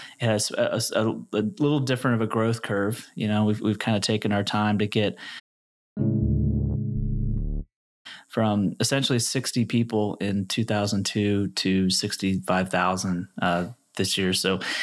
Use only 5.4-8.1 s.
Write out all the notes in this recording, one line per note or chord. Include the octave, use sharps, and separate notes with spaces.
A2 C#3 G#3
D2
D1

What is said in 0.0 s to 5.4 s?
it has a, a, a little different of a growth curve. You know, we've we've kind of taken our time to get